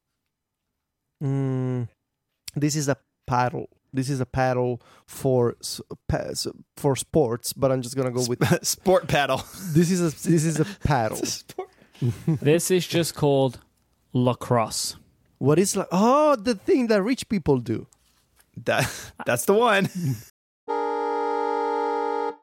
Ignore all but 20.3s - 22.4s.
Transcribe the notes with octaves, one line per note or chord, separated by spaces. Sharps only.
D4 G#4 A#4